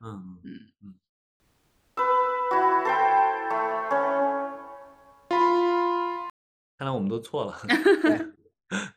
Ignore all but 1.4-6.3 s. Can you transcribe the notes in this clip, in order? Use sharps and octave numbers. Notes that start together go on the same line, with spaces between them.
B4 E6
E4 F#4
A4 C5 G5
A3
C#4 C#5
F4 B5